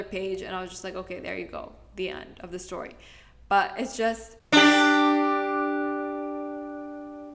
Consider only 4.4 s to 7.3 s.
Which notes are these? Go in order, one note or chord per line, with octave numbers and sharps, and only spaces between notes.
D4 G4